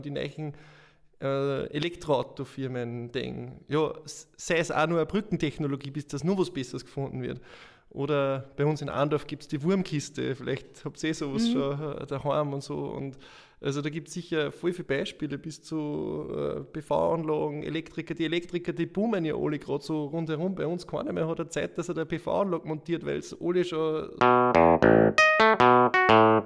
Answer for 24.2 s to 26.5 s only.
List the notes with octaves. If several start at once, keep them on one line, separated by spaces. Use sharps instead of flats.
B2
E2
A1
D#5
A3
B2
F#4
A2